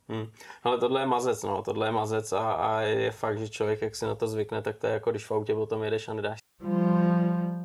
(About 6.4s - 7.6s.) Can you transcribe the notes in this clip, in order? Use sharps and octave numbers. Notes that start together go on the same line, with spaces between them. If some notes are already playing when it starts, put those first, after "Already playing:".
F3 G3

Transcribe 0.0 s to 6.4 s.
Hmm. Ale tohle je mazec, no, tohle je mazec a, a je fakt, že člověk, jak si na to zvykne, tak to je jako když v autě potom jedeš a nedáš